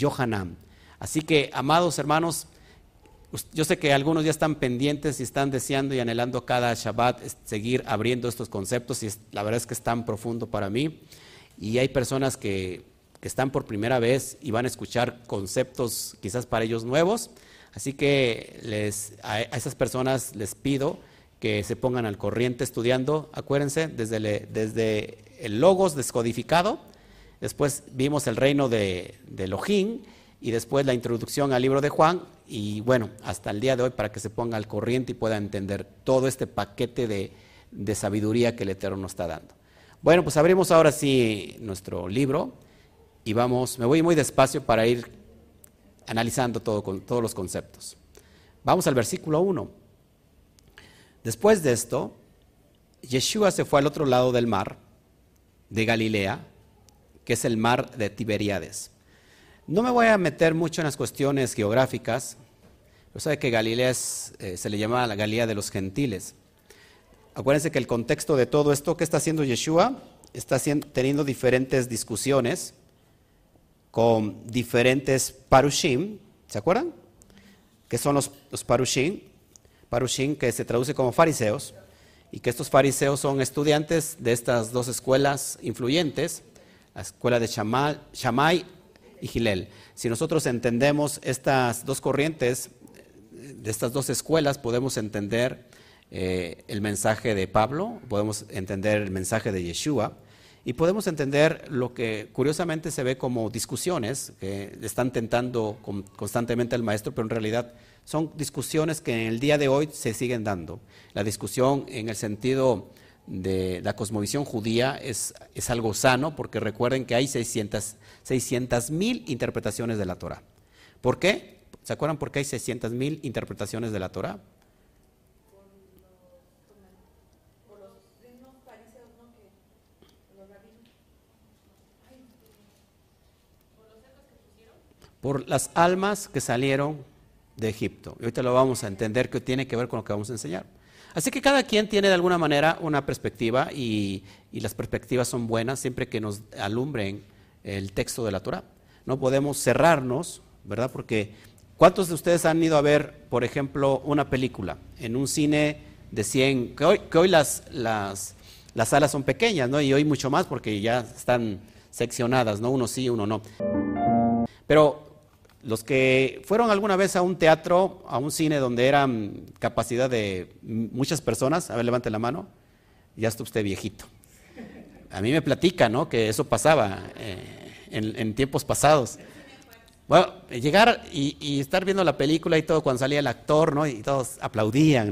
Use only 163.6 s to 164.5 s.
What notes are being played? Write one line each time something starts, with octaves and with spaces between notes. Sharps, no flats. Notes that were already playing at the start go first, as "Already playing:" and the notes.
Already playing: A#2 G#3 B4 D5
D4
F5
A#2